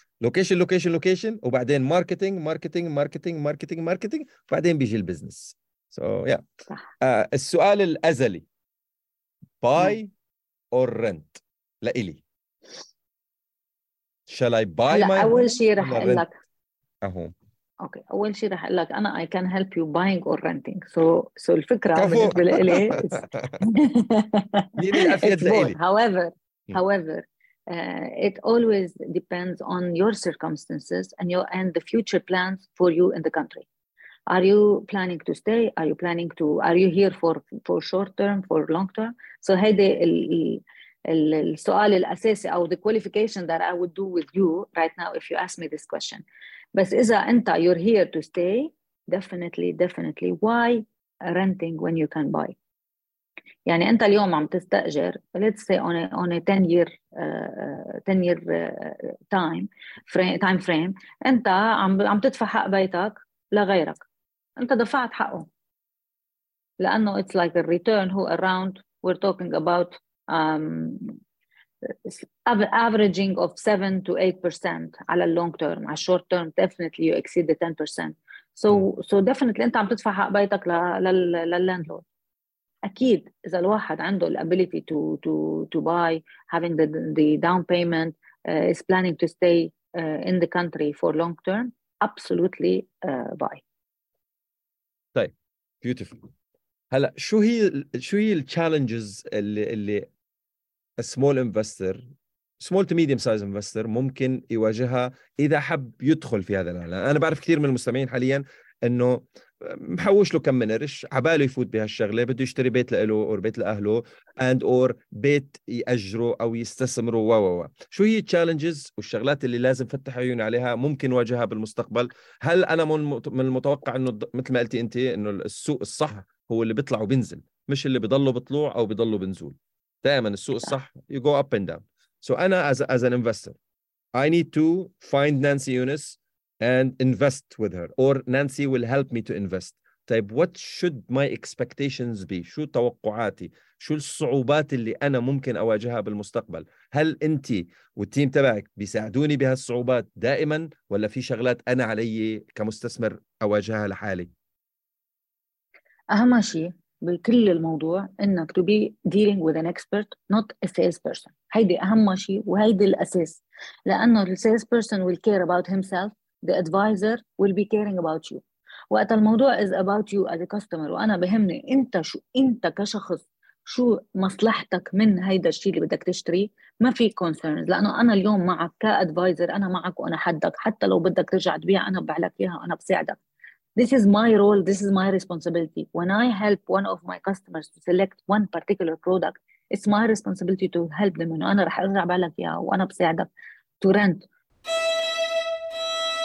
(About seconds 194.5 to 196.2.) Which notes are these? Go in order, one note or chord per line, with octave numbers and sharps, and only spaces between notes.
E5
E5
E5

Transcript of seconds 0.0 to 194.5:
location location location وبعدين marketing marketing marketing marketing marketing وبعدين بيجي البزنس so, يا yeah. uh, السؤال الازلي باي اور رنت لإلي shall I buy my اول شيء رح اقول لك اهو اوكي اول شيء رح اقول لك انا I can help you buying or renting so so الفكره بالنسبه لي مين الافيد لإلي however however uh, it always depends on your circumstances and your and the future plans for you in the country are you planning to stay are you planning to are you here for for short term for long term so هيدي ال, السؤال الاساسي او the qualification that I would do with you right now if you ask me this question بس اذا انت you're here to stay definitely definitely why renting when you can buy يعني انت اليوم عم تستاجر let's say on a, on a 10 year uh, 10 year uh, time frame time frame انت عم عم تدفع حق بيتك لغيرك انت دفعت حقه لانه it's like a return who around we're talking about um, averaging of 7 to 8% على اللونج تيرم على الشورت تيرم definitely you exceed the 10% so so definitely انت عم تدفع حق بيتك لللاندلورد اكيد اذا الواحد عنده الابيليتي to to to buy having the the down payment uh, is planning to stay uh, in the country for long term absolutely uh, buy طيب beautiful. هلا شو هي شو هي ال challenges اللي اللي small investor small to medium size investor ممكن يواجهها إذا حب يدخل في هذا العالم؟ أنا بعرف كثير من المستمعين حاليا إنه محوش له كم من قرش عباله يفوت بهالشغلة بده يشتري بيت له أو بيت لأهله and or بيت يأجره أو يستثمره و و شو هي ال challenges والشغلات اللي لازم فتح عيوني عليها ممكن واجهها بالمستقبل؟ هل أنا من المتوقع إنه مثل ما قلتي أنت إنه السوق الصح هو اللي بيطلع وبينزل مش اللي بضله بطلوع أو بضله بنزول. دائما السوق الصح you go up and down. So أنا as, as an investor I need to find Nancy Eunice and invest with her. Or Nancy will help me to invest. طيب what should my expectations be? شو توقعاتي؟ شو الصعوبات اللي أنا ممكن أواجهها بالمستقبل؟ هل أنت والتيم تبعك بيساعدوني بهالصعوبات دائما ولا في شغلات أنا علي كمستثمر أواجهها لحالي؟ أهم شيء بكل الموضوع إنك to be dealing with an expert not a sales person هيدي أهم شيء وهيدي الأساس. لأنه ال sales person will care about himself the advisor will be caring about you. وقت الموضوع is about you as a customer وأنا بهمني أنت شو أنت كشخص شو مصلحتك من هيدا الشيء اللي بدك تشتريه ما في concerns لأنه أنا اليوم معك ك advisor أنا معك وأنا حدك حتى لو بدك ترجع تبيع أنا ببيع إياها وأنا بساعدك. This is my role this is my responsibility. When i help one of my customers to select one particular product it's my responsibility to help them إنه أنا رح أرجع بالك إياها وأنا بساعدك to rent